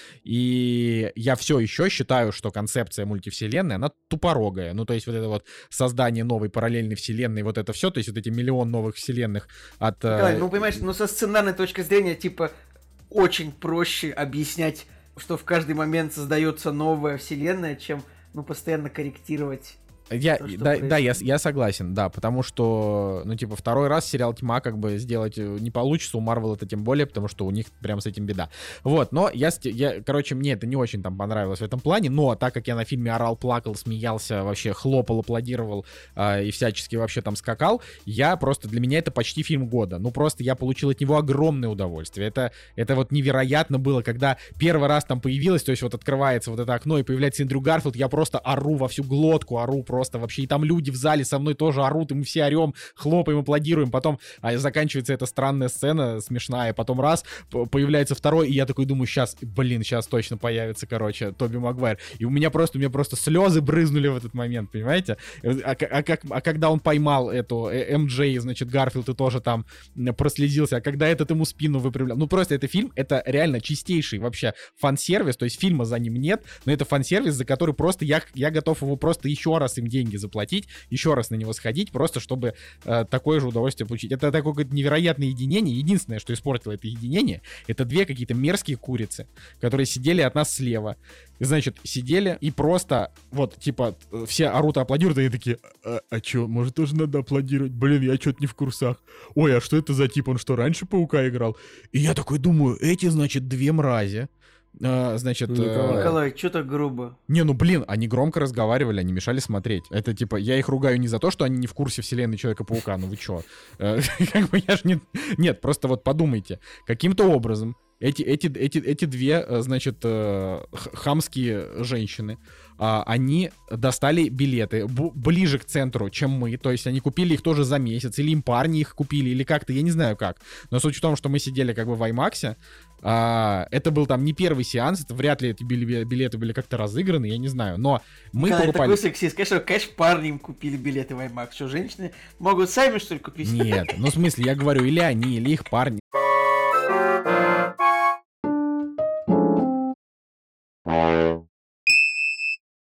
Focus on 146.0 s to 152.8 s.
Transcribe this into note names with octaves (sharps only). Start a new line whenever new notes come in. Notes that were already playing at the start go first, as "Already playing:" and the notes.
C#3 D5 B5 C#6
D2 C5 E6
F#3 A#3 F4 G4
A#2 D#3 F3 F#3 D4 F4
F4 G#5 C#6
D4
D#5
F3 G#3 A3 C#4 D4 E4
C4
E2
D#7 E7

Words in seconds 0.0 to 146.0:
И я все еще считаю, что концепция мультивселенной, она тупорогая. Ну, то есть вот это вот создание новой параллельной вселенной, вот это все, то есть вот эти миллион новых вселенных от... Э, Николай, ну, понимаешь, ну, со сценарной точки зрения, типа, очень проще объяснять, что в каждый момент создается новая вселенная, чем, ну, постоянно корректировать я, то, да, да, я, я согласен, да, потому что, ну, типа, второй раз сериал «Тьма» как бы сделать э, не получится, у Марвел это тем более, потому что у них прям с этим беда. Вот, но я, я, короче, мне это не очень там понравилось в этом плане, но так как я на фильме орал, плакал, смеялся, вообще хлопал, аплодировал э, и всячески вообще там скакал, я просто, для меня это почти фильм года, ну, просто я получил от него огромное удовольствие. Это, это вот невероятно было, когда первый раз там появилось, то есть вот открывается вот это окно и появляется Эндрю Гарфилд, я просто ору во всю глотку, ору просто просто вообще. И там люди в зале со мной тоже орут, и мы все орем, хлопаем, аплодируем. Потом а, заканчивается эта странная сцена смешная, потом раз, появляется второй, и я такой думаю, сейчас, блин, сейчас точно появится, короче, Тоби Магуайр. И у меня просто, у меня просто слезы брызнули в этот момент, понимаете? А, а, как, а когда он поймал эту э, MJ, значит, Гарфилд и тоже там проследился, а когда этот ему спину выпрямлял. Ну, просто это фильм, это реально чистейший вообще фан-сервис, то есть фильма за ним нет, но это фан-сервис, за который просто я, я готов его просто еще раз им деньги заплатить, еще раз на него сходить, просто чтобы э, такое же удовольствие получить. Это такое невероятное единение. Единственное, что испортило это единение, это две какие-то мерзкие курицы, которые сидели от нас слева. Значит, сидели и просто вот, типа, все орут и аплодируют, и они такие, а, а чё, может, тоже надо аплодировать? Блин, я что-то не в курсах. Ой, а что это за тип? Он что, раньше Паука играл? И я такой думаю, эти, значит, две мрази. А, значит... Николай, э... Николай что так грубо? Не, ну блин, они громко разговаривали, они мешали смотреть. Это типа, я их ругаю не за то, что они не в курсе вселенной Человека-паука, ну вы чё? Э, как бы я ж не... Нет, просто вот подумайте, каким-то образом эти, эти, эти, эти две, э, значит, э, хамские женщины, а, они достали билеты ближе к центру, чем мы. То есть они купили их тоже за месяц, или им парни их купили, или как-то, я не знаю как. Но суть в том, что мы сидели как бы в IMAX, а, это был там не первый сеанс, это вряд ли эти билеты были как-то разыграны, я не знаю. Но мы Когда покупали... такой сексист, конечно, конечно, парни им купили билеты в IMAX. Что, женщины могут сами, что ли, купить? Нет, ну в смысле, я говорю, или они, или их парни.